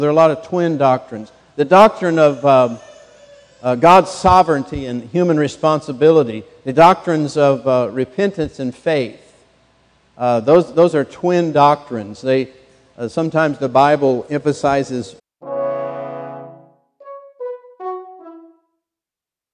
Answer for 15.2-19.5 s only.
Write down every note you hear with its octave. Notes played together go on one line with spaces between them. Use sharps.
C#3 E3 B3 C#5
C#5
B4
F#4
E4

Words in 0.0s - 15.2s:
there are a lot of twin doctrines. The doctrine of um, uh, God's sovereignty and human responsibility, the doctrines of uh, repentance and faith. Uh, those, those are twin doctrines. They, uh, sometimes the Bible emphasizes